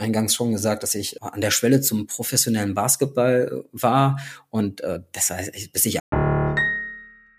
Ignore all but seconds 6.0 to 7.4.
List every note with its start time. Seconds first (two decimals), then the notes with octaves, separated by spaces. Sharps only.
6.12 D1
6.57 A#6